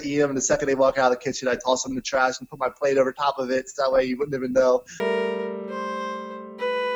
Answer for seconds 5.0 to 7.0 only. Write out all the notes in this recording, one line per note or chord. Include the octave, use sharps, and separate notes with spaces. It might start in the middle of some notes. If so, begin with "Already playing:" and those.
Already playing: G3 A3 A#4
C5
B4